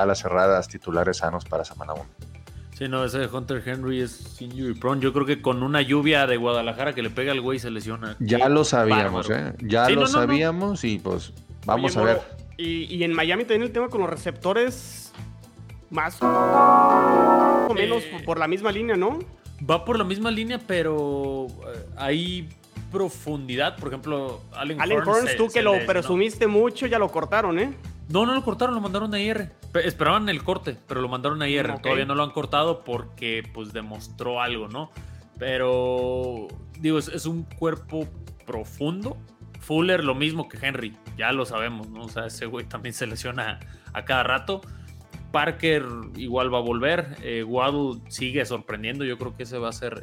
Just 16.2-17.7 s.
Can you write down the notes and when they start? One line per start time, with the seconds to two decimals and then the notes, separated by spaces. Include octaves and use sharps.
16.21 B2 E4 F#4 C#5
16.35 F#3
16.53 C#4 A4 C#5 D5
16.89 B2 F#3 B3 A4
17.12 F3 D#4
17.39 D4 G4